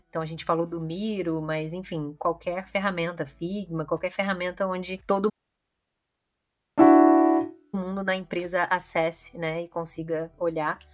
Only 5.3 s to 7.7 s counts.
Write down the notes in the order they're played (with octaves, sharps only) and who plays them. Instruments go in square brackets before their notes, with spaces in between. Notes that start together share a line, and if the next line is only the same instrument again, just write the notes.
[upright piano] D4 E4 F#4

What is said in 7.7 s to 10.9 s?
mundo na empresa acesse né, e consiga olhar.